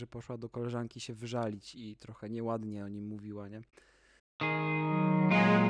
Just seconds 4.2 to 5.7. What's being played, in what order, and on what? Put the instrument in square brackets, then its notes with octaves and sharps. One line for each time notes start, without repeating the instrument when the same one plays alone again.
[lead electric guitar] D#3 G#4
[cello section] F#3
[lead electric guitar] A#2 F4 [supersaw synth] G#3